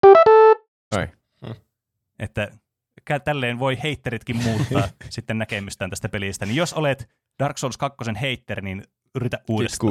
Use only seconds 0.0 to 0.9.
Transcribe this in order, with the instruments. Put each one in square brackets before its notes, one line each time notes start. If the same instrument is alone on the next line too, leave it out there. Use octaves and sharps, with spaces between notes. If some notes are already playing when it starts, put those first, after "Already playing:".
[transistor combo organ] G4
E5
A4